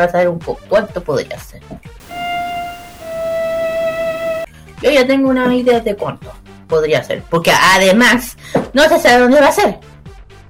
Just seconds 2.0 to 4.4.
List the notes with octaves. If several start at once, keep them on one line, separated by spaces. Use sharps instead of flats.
F5
E5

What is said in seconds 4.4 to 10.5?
Yo ya tengo una idea de cuánto podría ser, porque además no se sabe dónde va a ser.